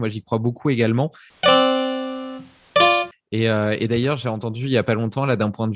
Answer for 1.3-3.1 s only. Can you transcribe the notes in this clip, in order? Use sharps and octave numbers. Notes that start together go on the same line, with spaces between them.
C4 D5 F#5
F4 D5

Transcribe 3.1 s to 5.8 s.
Et, euh, et d'ailleurs, j'ai entendu il y a pas longtemps, là, d'un point de